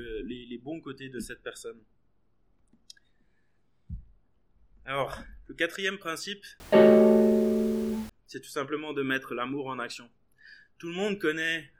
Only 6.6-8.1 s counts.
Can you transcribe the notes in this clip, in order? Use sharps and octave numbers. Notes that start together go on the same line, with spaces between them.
A3 F#4 G4 A4 C#5 D#5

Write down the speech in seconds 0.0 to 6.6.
les, les, bons côtés de cette personne. Alors, le quatrième principe,